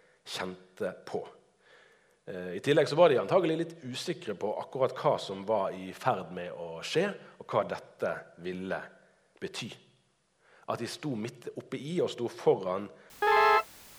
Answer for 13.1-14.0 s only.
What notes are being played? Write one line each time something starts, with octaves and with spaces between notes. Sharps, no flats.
G#4 A4 E5 C6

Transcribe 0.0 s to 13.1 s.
kjente på. Eh, I tillegg så var de antagelig litt usikre på akkurat hva som var i ferd med å skje, og hva dette ville bety. At de sto midt oppe i og sto foran